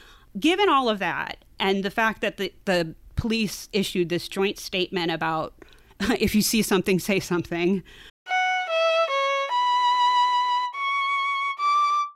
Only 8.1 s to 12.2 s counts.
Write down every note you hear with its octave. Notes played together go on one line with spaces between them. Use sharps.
F#5
E5
C#5
B5
C#6
D6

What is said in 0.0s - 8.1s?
given all of that and the fact that the, the police issued this joint statement about if you see something, say something.